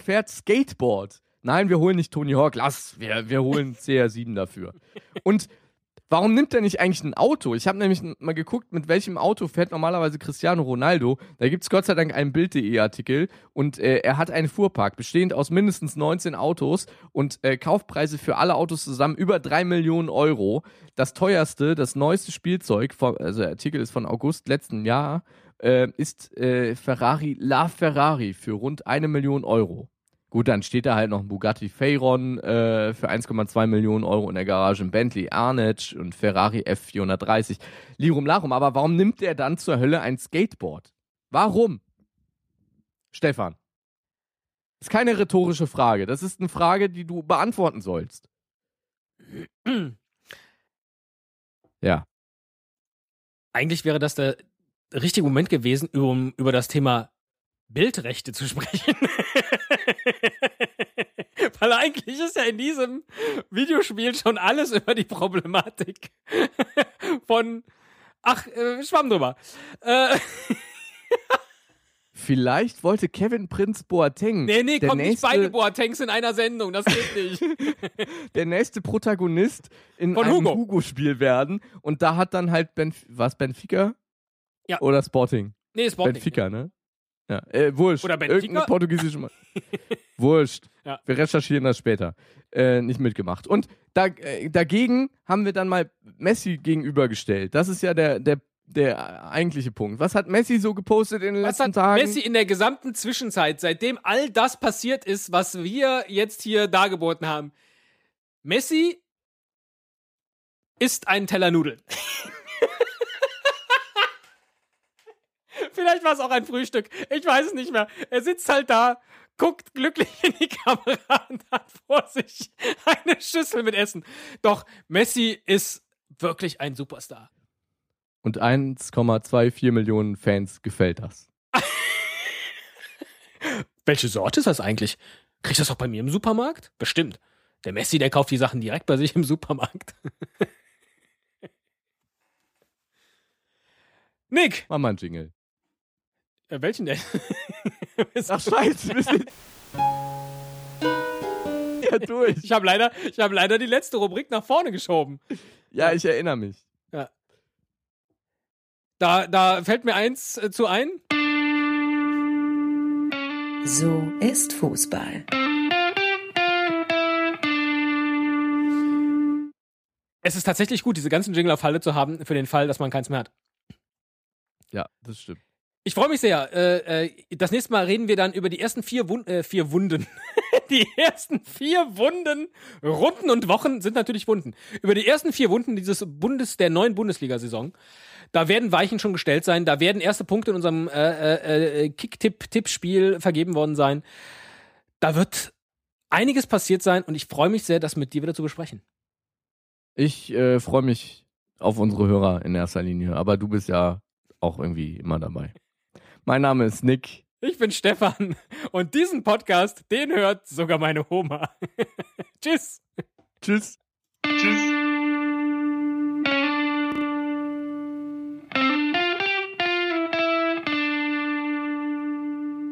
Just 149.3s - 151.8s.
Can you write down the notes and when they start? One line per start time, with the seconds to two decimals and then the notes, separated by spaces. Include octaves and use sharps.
149.74 C#3 G#5
150.81 D#4 B4
151.21 G4 G#4 F5
151.45 D4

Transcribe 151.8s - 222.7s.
ja durch. ich habe leider, ich hab leider die letzte Rubrik nach vorne geschoben. Ja, ich erinnere mich. Da, da fällt mir eins äh, zu ein. So ist Fußball. Es ist tatsächlich gut, diese ganzen Jingle auf Halle zu haben, für den Fall, dass man keins mehr hat. Ja, das stimmt. Ich freue mich sehr. Äh, äh, das nächste Mal reden wir dann über die ersten vier, Wun äh, vier Wunden. die ersten vier Wunden, Runden und Wochen sind natürlich Wunden. Über die ersten vier Wunden dieses Bundes der neuen Bundesliga-Saison. Da werden Weichen schon gestellt sein. Da werden erste Punkte in unserem äh, äh, äh, Kick-Tipp-Tippspiel vergeben worden sein. Da wird einiges passiert sein und ich freue mich sehr, das mit dir wieder zu besprechen. Ich äh, freue mich auf unsere Hörer in erster Linie, aber du bist ja auch irgendwie immer dabei. Mein Name ist Nick. Ich bin Stefan und diesen Podcast, den hört sogar meine Oma. Tschüss. Tschüss.